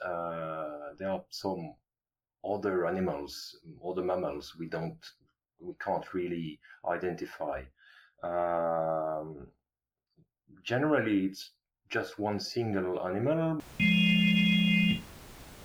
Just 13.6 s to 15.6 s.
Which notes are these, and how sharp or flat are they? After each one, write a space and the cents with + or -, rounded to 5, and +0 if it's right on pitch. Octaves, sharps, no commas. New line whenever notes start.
F3 +5 G#3 +0